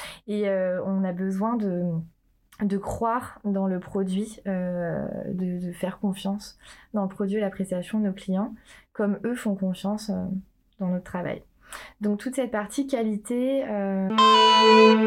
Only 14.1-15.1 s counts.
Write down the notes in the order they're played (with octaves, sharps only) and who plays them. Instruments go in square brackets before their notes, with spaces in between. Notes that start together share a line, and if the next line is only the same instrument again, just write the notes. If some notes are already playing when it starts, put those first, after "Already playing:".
Already playing: [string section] A3
[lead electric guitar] C5
B4